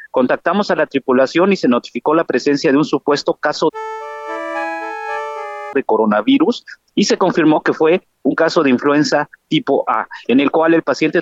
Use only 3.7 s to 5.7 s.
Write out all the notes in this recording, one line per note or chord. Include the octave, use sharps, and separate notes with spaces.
A4
D5
E4
G#5
A4
D5
G#4